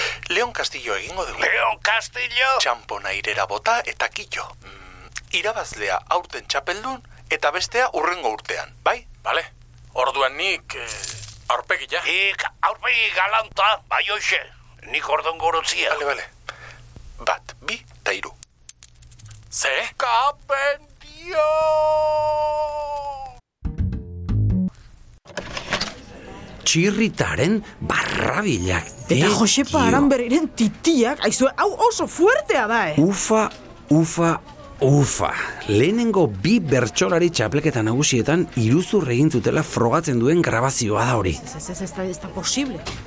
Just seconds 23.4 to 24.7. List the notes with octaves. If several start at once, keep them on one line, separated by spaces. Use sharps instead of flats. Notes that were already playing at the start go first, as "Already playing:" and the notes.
D#3
B1 F#2
F2
G#1
F#3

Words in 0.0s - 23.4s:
Leon Castillo egingo dugu. Leon Castillo? Txampona irera bota eta killo. Mm, irabazlea aurten txapeldun eta bestea urrengo urtean, bai? Bale, orduan nik eh, aurpegi ja. Ik aurpegi galanta, bai hoxe. Nik ordon gorotzia. Bale, bale. Bat, bi, eta iru. Ze? Kapendio!